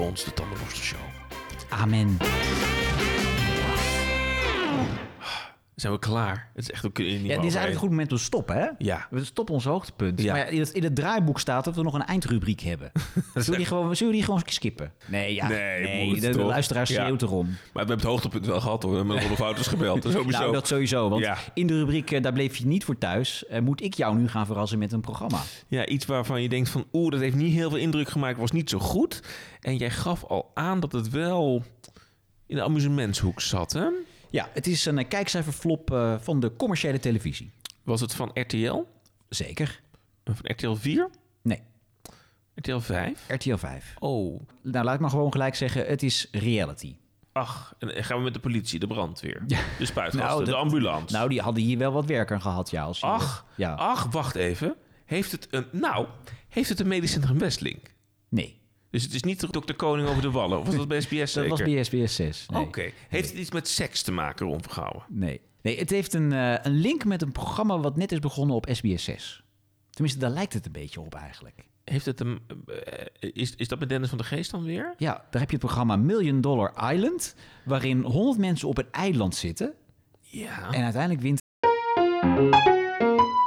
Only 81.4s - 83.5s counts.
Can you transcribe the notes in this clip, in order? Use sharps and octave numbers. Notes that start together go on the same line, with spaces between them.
A#4
F4
F2
C#3
G#5
F#4
A#3
B5